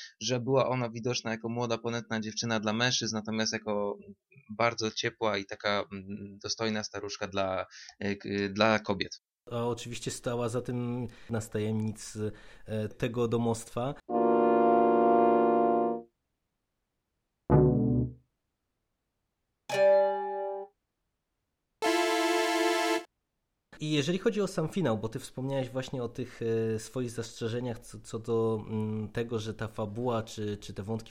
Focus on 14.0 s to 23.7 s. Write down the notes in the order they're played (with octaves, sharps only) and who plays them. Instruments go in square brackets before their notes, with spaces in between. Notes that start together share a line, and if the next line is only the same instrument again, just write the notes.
[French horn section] E2 A#3 D4 F4 F#4
[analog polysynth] C#2 B2 D3
[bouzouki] G3 D5 G#5
[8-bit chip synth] E4 F4 A4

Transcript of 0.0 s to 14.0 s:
że była ona widoczna jako młoda, ponętna dziewczyna dla mężczyzn, natomiast jako bardzo ciepła i taka mm, dostojna staruszka dla, y, dla kobiet a oczywiście stała za tym nas tajemnic e, tego domostwa.